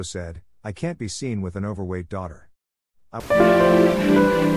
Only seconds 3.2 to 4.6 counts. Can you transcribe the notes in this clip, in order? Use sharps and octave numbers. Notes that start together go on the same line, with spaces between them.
F3 A3 E4 G4 D5
F4
D5
C5
E3 G3 D4
B4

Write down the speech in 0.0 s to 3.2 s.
said, I can't be seen with an overweight daughter. I